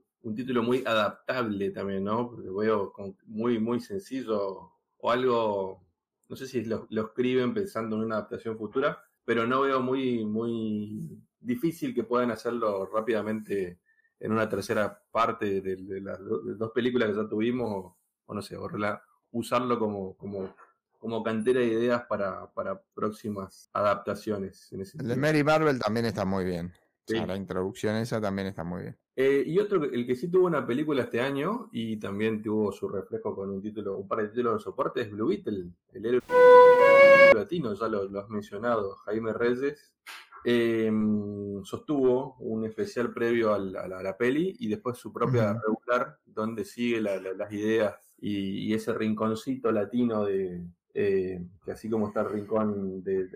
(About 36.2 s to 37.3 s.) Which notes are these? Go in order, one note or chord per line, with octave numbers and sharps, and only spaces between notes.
B4
C#5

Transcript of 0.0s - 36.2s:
un, título muy, adaptable también, ¿no? Lo veo muy, muy sencillo o algo, no sé si lo, escriben pensando en una adaptación futura, pero no veo muy, muy difícil que puedan hacerlo rápidamente en una tercera parte de, las dos películas que ya tuvimos, o, no sé, o usarlo como, como como cantera de ideas para, próximas adaptaciones. el de Mary Marvel también está muy bien. la introducción esa también está muy bien. Eh, y otro, el que sí tuvo una película este año y también tuvo su reflejo con un título, un par de títulos de soporte es Blue Beetle, el héroe